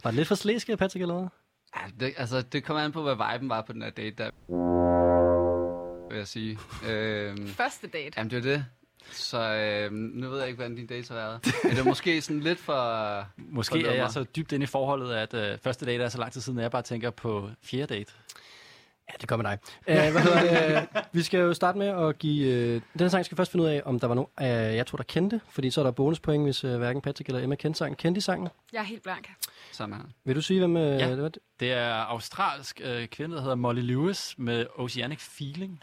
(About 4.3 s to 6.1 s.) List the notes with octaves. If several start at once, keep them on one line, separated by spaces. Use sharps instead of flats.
F2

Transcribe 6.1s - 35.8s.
vil jeg sige. øhm, Første date. jamen, det er det. Så øhm, nu ved jeg ikke, hvordan din date har været. Men det er måske sådan lidt for... Måske for er jeg så dybt inde i forholdet, at øh, første date er så lang tid siden, at jeg bare tænker på fjerde date. Ja, det kommer dig. Uh, hvad hedder det? Vi skal jo starte med at give... Uh, den sang skal først finde ud af, om der var nogen, uh, jeg tror, der kendte. Fordi så er der bonuspoint, hvis uh, hverken Patrick eller Emma kendte sangen. Kendte de sangen? Jeg er helt blank. Samme her. Vil du sige, hvem uh, Ja. det var? Det er australsk øh, kvinde, der hedder Molly Lewis med Oceanic Feeling.